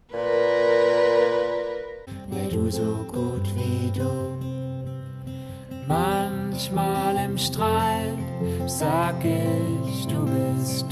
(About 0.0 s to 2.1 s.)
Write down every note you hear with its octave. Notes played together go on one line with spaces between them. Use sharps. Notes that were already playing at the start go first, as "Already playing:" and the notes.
A#2 A#4 B4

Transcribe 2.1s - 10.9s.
wär du so gut wie du. Manchmal im Streit sag ich, du bist